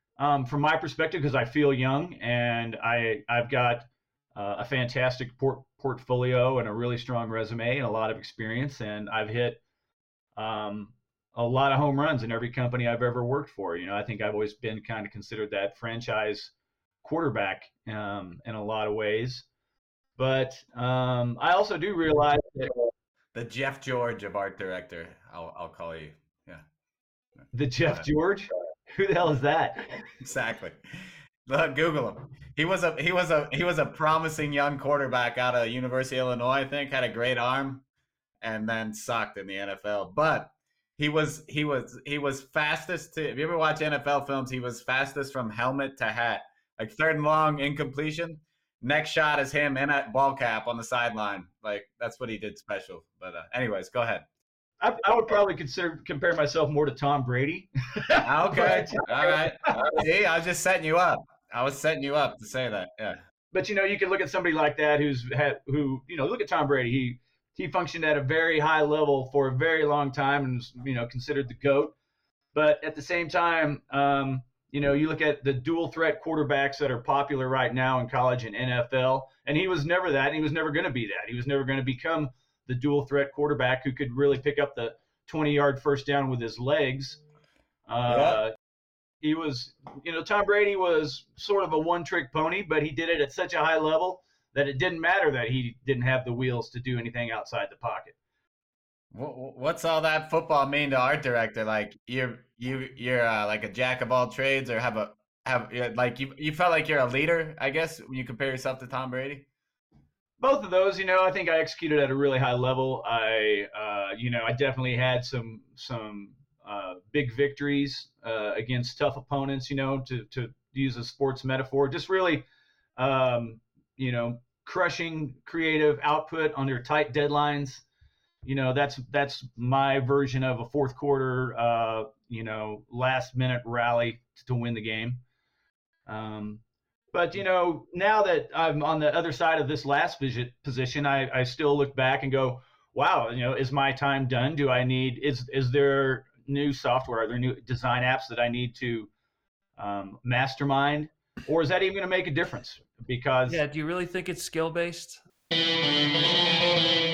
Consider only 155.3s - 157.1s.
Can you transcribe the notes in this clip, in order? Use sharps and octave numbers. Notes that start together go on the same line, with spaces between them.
E3
D3
E3
F3
F3
E3
F3
E3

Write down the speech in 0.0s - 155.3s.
um, from my perspective, because I feel young and I I've got uh, a fantastic port- portfolio and a really strong resume and a lot of experience, and I've hit um, a lot of home runs in every company I've ever worked for. You know, I think I've always been kind of considered that franchise quarterback um, in a lot of ways. But um, I also do realize that the Jeff George of art director, I'll, I'll call you. Yeah. The Jeff George? Who the hell is that? exactly. Look, Google him. He was a he was a he was a promising young quarterback out of University of Illinois. I think had a great arm, and then sucked in the NFL. But he was he was he was fastest to. If you ever watch NFL films, he was fastest from helmet to hat, like third and long incompletion. Next shot is him in a ball cap on the sideline. Like that's what he did special. But uh, anyways, go ahead. I, I, would probably consider compare myself more to Tom Brady. okay, all right. See, I was just setting you up. I was setting you up to say that. Yeah. But you know, you can look at somebody like that who's had who you know look at Tom Brady. He he functioned at a very high level for a very long time and was you know considered the goat. But at the same time, um, you know, you look at the dual threat quarterbacks that are popular right now in college and NFL, and he was never that. And he was never going to be that. He was never going to become the dual threat quarterback who could really pick up the 20 yard first down with his legs. Uh, he was, you know, Tom Brady was sort of a one trick pony, but he did it at such a high level that it didn't matter that he didn't have the wheels to do anything outside the pocket. What's all that football mean to art director? Like you're you you're uh, like a jack of all trades, or have a have like you you felt like you're a leader, I guess, when you compare yourself to Tom Brady. Both of those, you know, I think I executed at a really high level. I, uh, you know, I definitely had some some uh, big victories uh, against tough opponents. You know, to to use a sports metaphor, just really, um, you know, crushing creative output under tight deadlines. You know, that's that's my version of a fourth quarter, uh, you know, last minute rally to win the game. Um, but you know, now that I'm on the other side of this last visit position, I, I still look back and go, "Wow, you know, is my time done? Do I need is is there new software? Are there new design apps that I need to um, mastermind, or is that even going to make a difference? Because yeah, do you really think it's skill based?